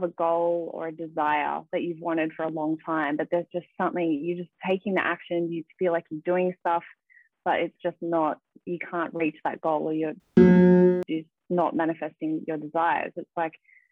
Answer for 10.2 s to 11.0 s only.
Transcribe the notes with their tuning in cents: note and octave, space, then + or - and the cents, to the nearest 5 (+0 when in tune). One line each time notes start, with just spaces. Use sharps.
F#3 -45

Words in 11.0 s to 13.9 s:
just not manifesting your desires. It's like